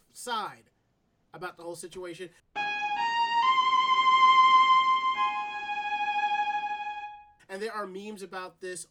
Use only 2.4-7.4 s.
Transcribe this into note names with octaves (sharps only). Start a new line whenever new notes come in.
G#5
A#5
C6
G#5